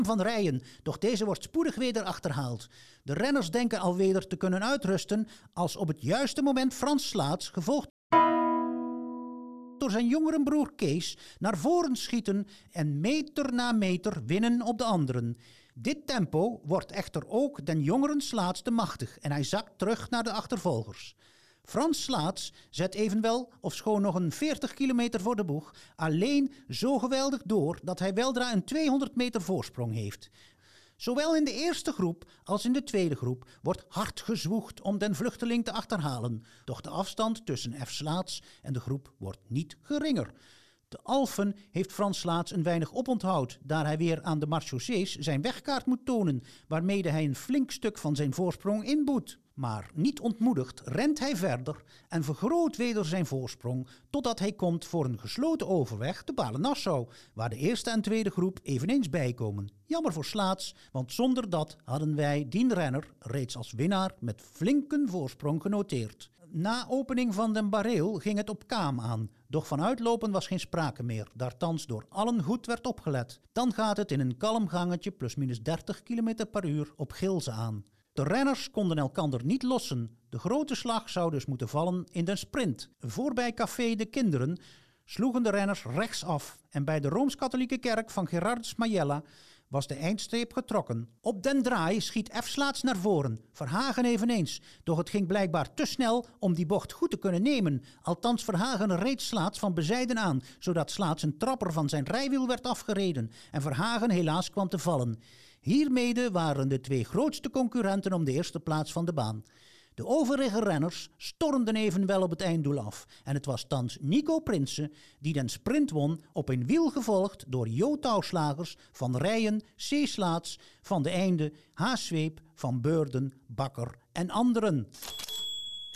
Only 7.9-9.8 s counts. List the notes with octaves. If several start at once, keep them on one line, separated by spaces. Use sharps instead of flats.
B3 E4 D#5 F5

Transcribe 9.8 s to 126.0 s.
door zijn jongere broer Kees, naar voren schieten en meter na meter winnen op de anderen. Dit tempo wordt echter ook den jongeren Slaats te machtig en hij zakt terug naar de achtervolgers. Frans Slaats zet evenwel, ofschoon nog een 40 kilometer voor de boeg, alleen zo geweldig door dat hij weldra een 200 meter voorsprong heeft. Zowel in de eerste groep als in de tweede groep wordt hard gezwoegd om den vluchteling te achterhalen, doch de afstand tussen F. Slaats en de groep wordt niet geringer. De Alfen heeft Frans Slaats een weinig oponthoud, daar hij weer aan de marchaussées zijn wegkaart moet tonen, waarmee hij een flink stuk van zijn voorsprong inboet. Maar niet ontmoedigd rent hij verder en vergroot weder zijn voorsprong totdat hij komt voor een gesloten overweg te Balen-Nassau, waar de eerste en tweede groep eveneens bijkomen. Jammer voor Slaats, want zonder dat hadden wij dien renner reeds als winnaar met flinken voorsprong genoteerd. Na opening van den bareel ging het op kaam aan, doch van uitlopen was geen sprake meer, daar thans door allen goed werd opgelet. Dan gaat het in een kalm gangetje plus minus 30 km per uur op Gilze aan. De renners konden elkander niet lossen. De grote slag zou dus moeten vallen in de sprint. Voorbij Café de Kinderen sloegen de renners rechtsaf en bij de Rooms-Katholieke kerk van Gerardus Majella was de eindstreep getrokken. Op den draai schiet F. Slaats naar voren, Verhagen eveneens, doch het ging blijkbaar te snel om die bocht goed te kunnen nemen. Althans Verhagen reed Slaats van bezijden aan, zodat Slaats een trapper van zijn rijwiel werd afgereden en Verhagen helaas kwam te vallen. Hiermede waren de twee grootste concurrenten om de eerste plaats van de baan. De overige renners stormden evenwel op het einddoel af en het was thans Nico Prinsen die den sprint won op een wiel gevolgd door Jo Van Rijen, Zeeslaats, Van de Einde, Haasweep, Van Beurden, Bakker en anderen.